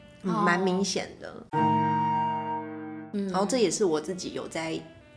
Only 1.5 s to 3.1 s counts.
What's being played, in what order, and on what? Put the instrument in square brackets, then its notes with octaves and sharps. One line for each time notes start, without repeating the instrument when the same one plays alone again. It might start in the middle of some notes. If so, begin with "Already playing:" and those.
[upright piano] A2 D#3 [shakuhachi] A#5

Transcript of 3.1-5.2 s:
然后这也是我自己有在，